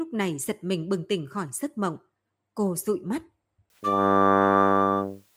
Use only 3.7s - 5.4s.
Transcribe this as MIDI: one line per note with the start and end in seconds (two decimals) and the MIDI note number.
3.84 5.15 43
3.84 4.99 86